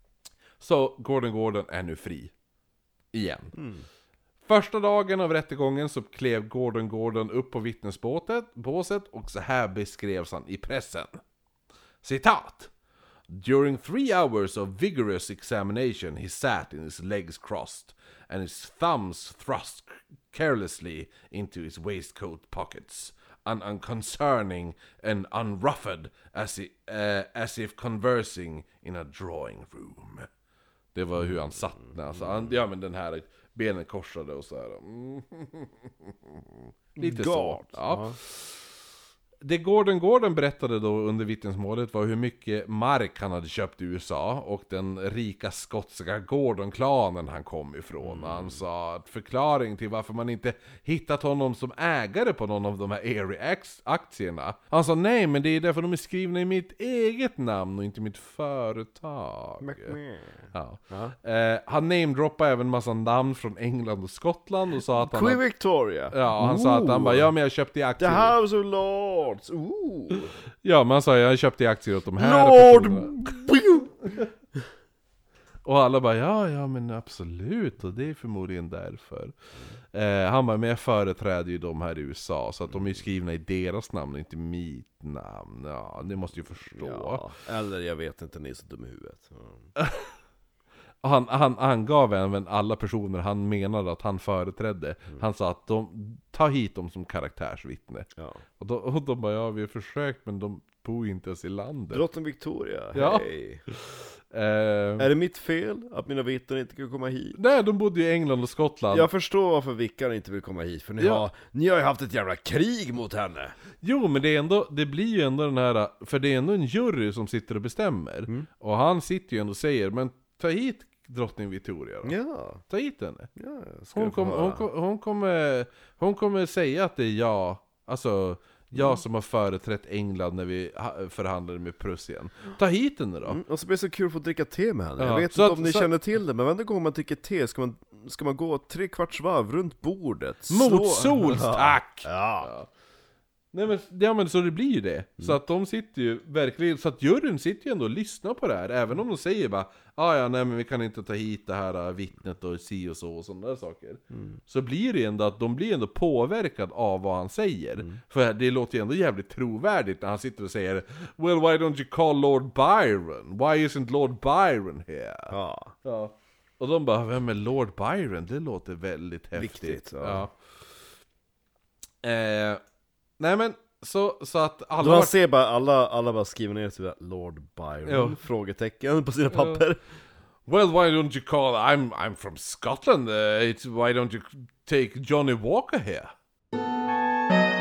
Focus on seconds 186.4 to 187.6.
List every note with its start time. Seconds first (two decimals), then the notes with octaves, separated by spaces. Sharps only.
186.53 B3 A4
186.88 G#5 A5 C#6
187.30 F#3 D#5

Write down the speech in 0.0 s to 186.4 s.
Så Gordon Gordon är nu fri. Igen. Första dagen av rättegången så klev Gordon Gordon upp på vittnesbåset båset, och så här beskrevs han i pressen. Citat! During three hours of vigorous examination he sat in his legs crossed and his thumbs thrust carelessly into his waistcoat pockets, un- unconcerning and unruffled as, i- eh, as if conversing in a drawing room. Det var hur han satt när sa, han, ja men den här benen korsade och så här. Mm. Lite så. Gott. Ja. Det Gordon Gordon berättade då under vittnesmålet var hur mycket mark han hade köpt i USA och den rika skotska Gordon-klanen han kom ifrån. Han sa att förklaring till varför man inte hittat honom som ägare på någon av de här Airy-aktierna. Han sa nej, men det är därför de är skrivna i mitt eget namn och inte mitt företag. Ja. Ja. Eh, han namedroppade även massa namn från England och Skottland och sa att han... Queen Victoria! Ja, han sa att han bara ja men jag köpte i The aktier. House of Lords! Ooh. Ja, men han sa jag köpte aktier åt de här Lord! Och alla bara ja, ja men absolut, och det är förmodligen därför. Eh, han bara, men jag företräder ju de här i USA, så att de är skrivna i deras namn och inte mitt namn. Ja, det måste ju förstå. Ja, eller jag vet inte, ni är så dum i huvudet. Mm. Och Han, han angav även alla personer han menade att han företrädde. Mm. Han sa att de, ta hit dem som karaktärsvittne. Ja. Och, då, och de bara, ja vi har försökt men de bor ju inte ens i landet. Drottning Victoria, Ja. hej! Eh, Är det mitt fel att mina vittnen inte kan komma hit? nej, de bodde i England och Skottland. Jag förstår varför vickarna inte vill komma hit, för ni, Ja. har, ni har ju haft ett jävla krig mot henne! Jo, men det, är ändå, det blir ju ändå den här, för det är ändå en jury som sitter och bestämmer. Mm. Och han sitter ju ändå och säger, men ta hit drottning Victoria då? Ja, Ta hit henne. ja Hon, kom, hon, kom, hon, kommer, hon kommer säga att det är jag, alltså jag Mm. som har företrätt England när vi ha- förhandlade med Prussien. Ta hit henne då. Mm, och så blir det så kul att få dricka te med henne. Ja, Jag vet så inte att- om ni så- känner till det, men varje gång man dricker te ska man, ska man gå tre kvarts varv runt bordet. Mot sols, tack! Ja. Ja. Nej men, ja men så det blir ju det. Så att de sitter ju verkligen, så att juryn sitter ju ändå och lyssnar på det här. Även om de säger bara ah, ja nej men vi kan inte ta hit det här äh, vittnet och si och så och sådana där saker. Så blir det ju ändå att de blir ändå påverkade av vad han säger. För det låter ju ändå jävligt trovärdigt när han sitter och säger Well why don't you call Lord Byron? Why isn't Lord Byron here? ja. Ja. Och de bara, vem är Lord Byron? Det låter väldigt häftigt. Viktigt, ja. Ja. Eh, nej men, så, så att alla man ser bara alla, alla bara skriver ner typ Lord Byron, Ja. frågetecken på sina papper. Well why don't you call, I'm, I'm from Scotland, uh, it's, why don't you take Johnny Walker here?